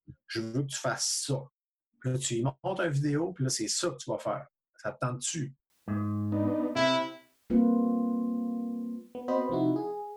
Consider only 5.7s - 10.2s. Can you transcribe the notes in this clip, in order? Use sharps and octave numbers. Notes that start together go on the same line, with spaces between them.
G#2
B3 D4 D#4
C3 C4 E4
G3 A#3 C4 F4 B4
B3
B3 C4 F#4 C5 D#5 B5
C3 F3 D#4 E4 F#4
G#4